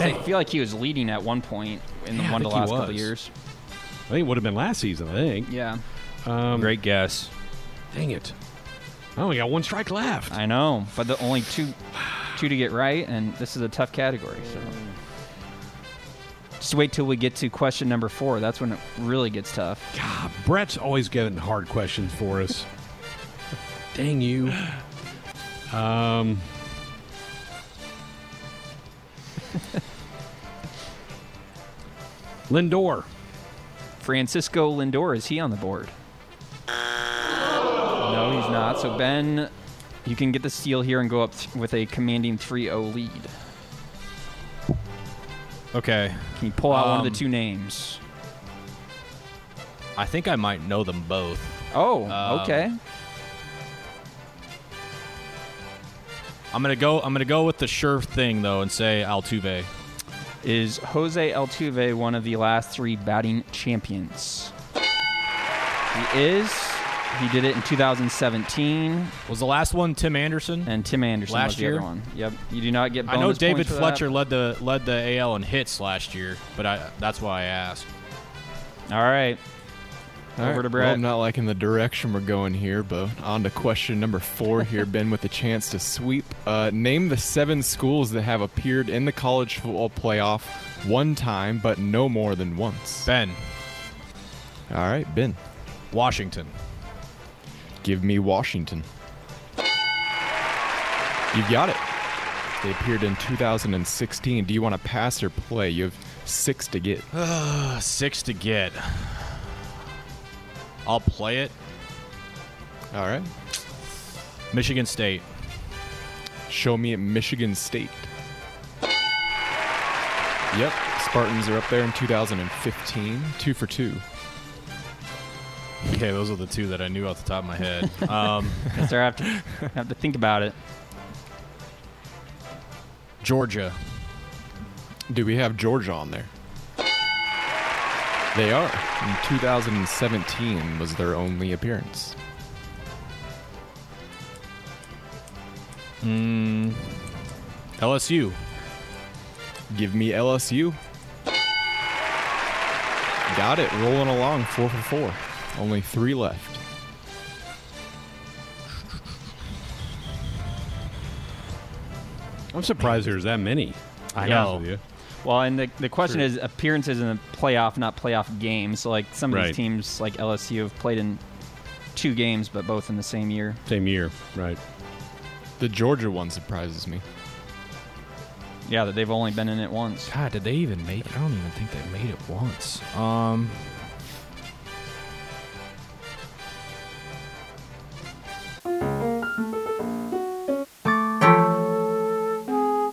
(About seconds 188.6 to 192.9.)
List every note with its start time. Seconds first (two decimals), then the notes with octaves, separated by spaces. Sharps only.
188.65 F4
188.81 C#2
189.00 A#3
189.22 F6
189.38 A3
189.53 A4
189.66 A4
189.79 A#1
190.12 F#4
190.48 C#4
190.85 A3 D6 A6
191.21 E3 F3 A3 F4 G4 A4 C#5 G5
192.48 C4 G#4